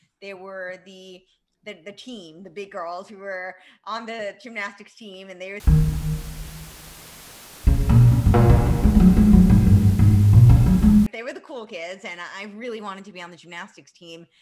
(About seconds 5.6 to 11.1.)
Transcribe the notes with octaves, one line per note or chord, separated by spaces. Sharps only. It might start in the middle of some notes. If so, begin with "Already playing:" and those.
D#3
C#3
A#2
C#3
G#2
A#2
C#3
D#3
G#3
G#3
F#3
G#3
F#3
G#2
F#2
G#2
A#2
C#3
F#3
G#3